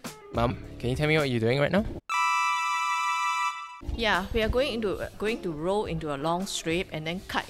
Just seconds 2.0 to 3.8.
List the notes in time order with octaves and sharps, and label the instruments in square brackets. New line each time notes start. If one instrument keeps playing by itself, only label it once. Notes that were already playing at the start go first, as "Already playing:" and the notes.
[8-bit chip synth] B5 D6 E6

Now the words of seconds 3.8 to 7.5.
Yeah, we are going into going to roll into a long strip and then cut